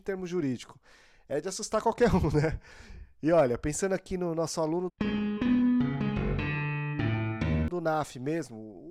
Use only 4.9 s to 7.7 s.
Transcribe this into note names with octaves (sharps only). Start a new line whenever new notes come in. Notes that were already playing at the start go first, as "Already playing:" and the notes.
G#3
B3
C#3
G#3
F#1
D3
A2
D#2